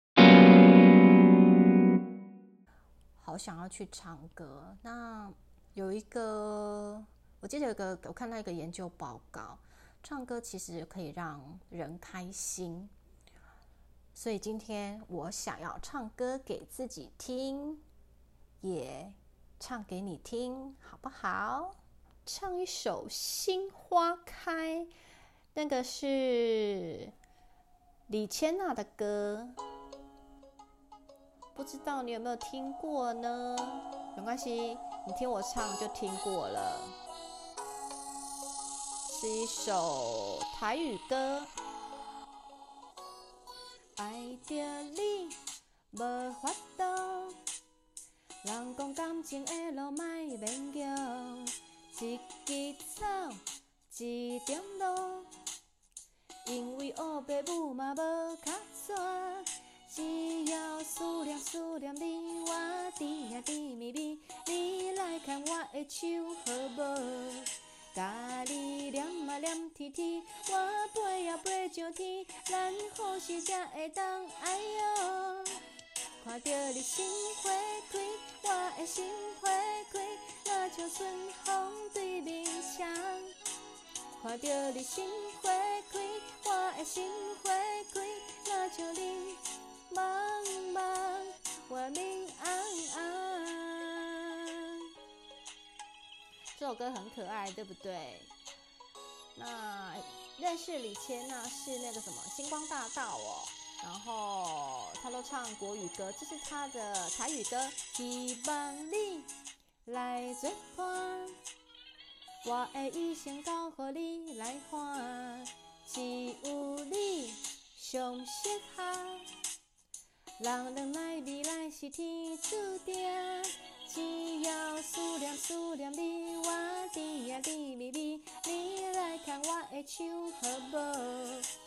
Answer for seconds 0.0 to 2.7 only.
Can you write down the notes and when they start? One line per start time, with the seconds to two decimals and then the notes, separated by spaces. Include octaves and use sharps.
0.17 F#3 G3 A#3 B3 C#4 F4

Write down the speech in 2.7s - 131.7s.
好想要去唱歌，那。有一个，我记得有个，我看到一个研究报告，唱歌其实可以让人开心，所以今天我想要唱歌给自己听，也唱给你听，好不好？唱一首《心花开》，那个是李千娜的歌，不知道你有没有听过呢？没关系。你听我唱就听过了，是一首台语歌。爱着你无法度，人讲感情的路莫勉强，一枝草，一点路，因为黑白母嘛无较 straw。只要思念思念你，我甜呀甜蜜蜜，你来牵我的手好无？甲你念啊念天天，我飞呀飞上天，咱何时才会当？哎呦，看着你心花开，我的心花开，若像春风对面墙。看着你心花开，我的心花开，那像你。茫茫，我明暗暗。这首歌很可爱，对不对？那认识李千那是那个什么星光大道哦，然后他都唱国语歌，这是他的台语歌。希望你来作伴，我的一生交予你来看，只有你上适合。人两来未来是天注定，只要思念思念你，我甜呀甜蜜蜜，你来牵我的手好无？